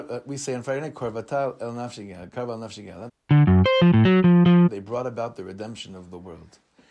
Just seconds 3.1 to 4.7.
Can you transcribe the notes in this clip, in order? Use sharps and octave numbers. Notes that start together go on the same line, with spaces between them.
D3
F#2
C5
F3
A2
F#3
F3
F3